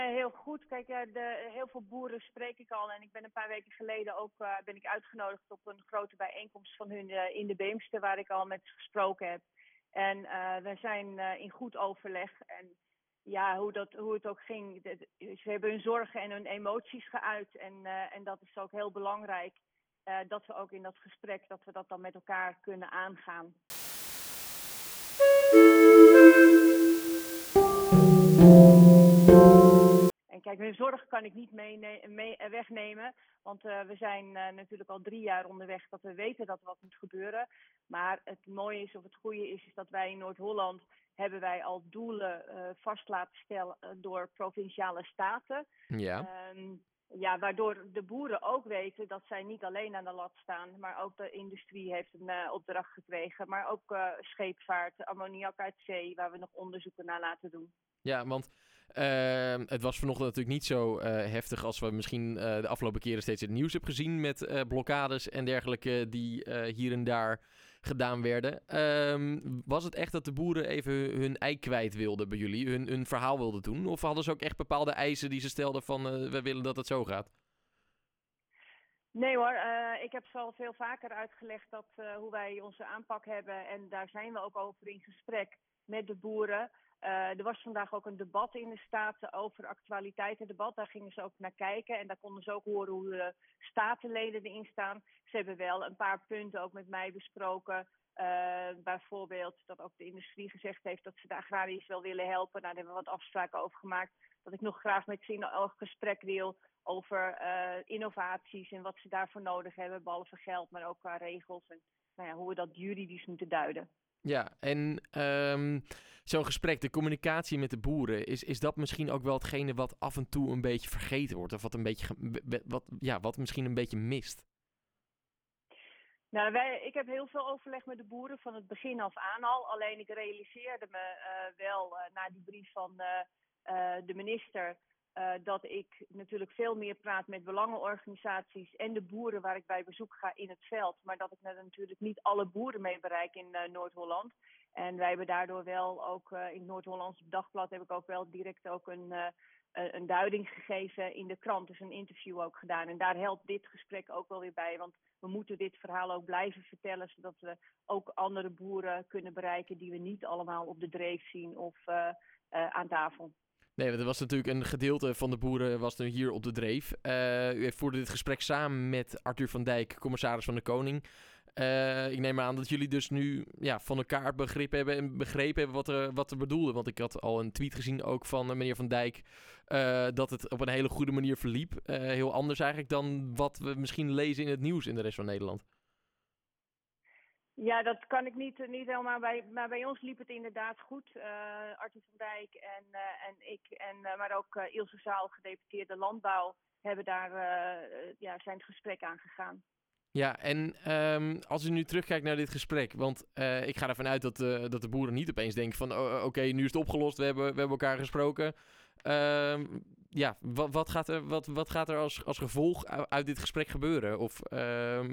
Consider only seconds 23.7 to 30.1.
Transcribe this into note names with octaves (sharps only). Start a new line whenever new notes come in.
C#5
E4 A4
C5
G4
D#3 F#3
F3 E4
F#3 F4 A4 C5